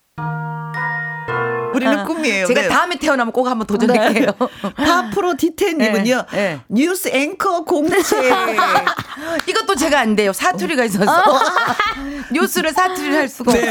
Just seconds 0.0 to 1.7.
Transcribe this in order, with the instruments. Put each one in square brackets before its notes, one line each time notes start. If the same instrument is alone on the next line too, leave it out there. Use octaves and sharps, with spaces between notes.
[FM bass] D#3 [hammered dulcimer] A#3
[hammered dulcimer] A#3 B4 [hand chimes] A#6
[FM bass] B2 [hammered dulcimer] A3 B3 F4 [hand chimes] A#4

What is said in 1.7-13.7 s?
우리는 아, 꿈이에요. 제가 네. 다음에 태어나면 꼭 한번 도전할게요. 네. 파프로 디테님은요 네, 네. 뉴스 앵커 공채 이것도 제가 안 돼요 사투리가 있어서 어. 뉴스를 사투리를 할 수가 네.